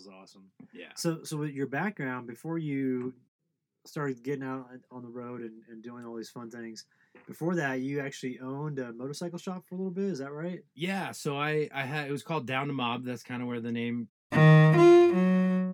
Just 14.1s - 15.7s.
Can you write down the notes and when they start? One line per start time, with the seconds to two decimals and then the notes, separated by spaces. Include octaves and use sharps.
14.31 D#3
14.76 F4
15.13 F#3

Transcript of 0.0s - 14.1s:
is awesome. yeah. So, so with your background before you started getting out on the road and, and doing all these fun things, before that, you actually owned a motorcycle shop for a little bit. Is that right? Yeah, so I I had it was called Down2Mob. That's kind of where the name